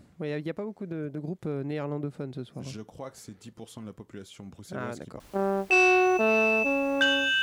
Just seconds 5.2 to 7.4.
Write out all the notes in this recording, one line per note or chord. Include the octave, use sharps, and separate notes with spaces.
G3
F#4 E7
A3
C#4
G6 F#7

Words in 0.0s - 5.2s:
Ouais, Il n'y a, pas beaucoup de, de groupes euh, néerlandophones ce soir. hein. Je crois que c'est 10% de la population Ah, bruxelloise qui d'accord.